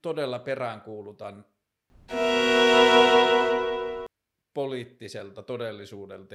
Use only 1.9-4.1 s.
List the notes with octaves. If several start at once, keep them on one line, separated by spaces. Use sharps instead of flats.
B3 F#4 A#4 E5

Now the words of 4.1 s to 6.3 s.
poliittiselta todellisuudelta